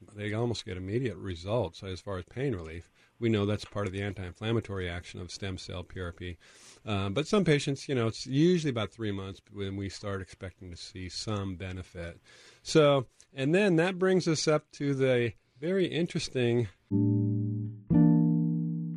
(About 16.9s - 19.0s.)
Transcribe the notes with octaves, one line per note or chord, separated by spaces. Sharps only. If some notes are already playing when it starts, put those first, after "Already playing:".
Already playing: A2 G3 D4
E3 A#3 D4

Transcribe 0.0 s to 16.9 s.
they almost get immediate results as far as pain relief. We know that's part of the anti-inflammatory action of stem cell PRP. Um, but some patients, you know, it's usually about three months when we start expecting to see some benefit. So, and then that brings us up to the very interesting